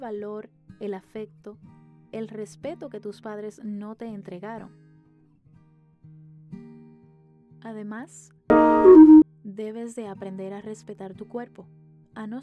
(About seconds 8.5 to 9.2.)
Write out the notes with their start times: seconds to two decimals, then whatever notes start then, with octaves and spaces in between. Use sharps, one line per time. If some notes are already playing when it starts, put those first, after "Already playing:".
Already playing: A#3 D#4 G#4
8.84 F#4
8.94 D#4
9.05 D#4